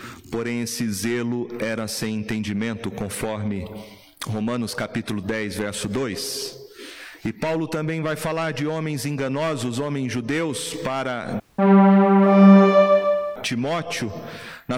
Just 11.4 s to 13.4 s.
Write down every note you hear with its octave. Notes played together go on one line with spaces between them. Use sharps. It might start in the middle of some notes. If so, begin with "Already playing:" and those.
G3
D5